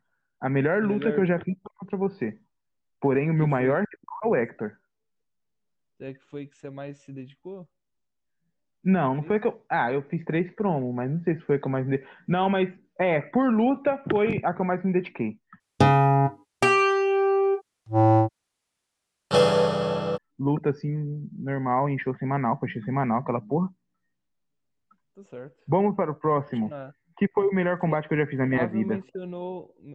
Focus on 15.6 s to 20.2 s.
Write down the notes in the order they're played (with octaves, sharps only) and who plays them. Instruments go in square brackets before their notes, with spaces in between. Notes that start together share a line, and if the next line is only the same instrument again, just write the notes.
[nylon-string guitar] C#3
[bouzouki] G4
[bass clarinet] A2
[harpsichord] A1 G2 C#3 E3 A3 G#4